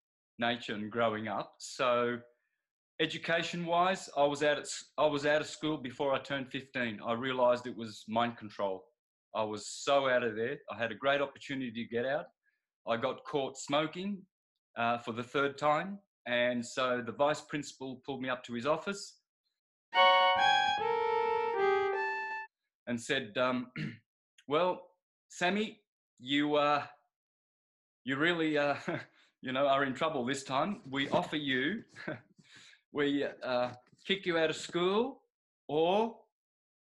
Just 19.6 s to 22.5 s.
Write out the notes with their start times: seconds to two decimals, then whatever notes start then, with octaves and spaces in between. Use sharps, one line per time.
19.93 C#5 F#5 A#5
20.37 G5 G#5 G#6
20.80 A4 A#4
21.57 G4 G#4
21.95 A5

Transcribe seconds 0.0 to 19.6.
nature and growing up. So, education wise, I was out at, I was out of school before I turned 15. I realized it was mind control. I was so out of there. I had a great opportunity to get out. I got caught smoking uh, for the third time. And so the vice principal pulled me up to his office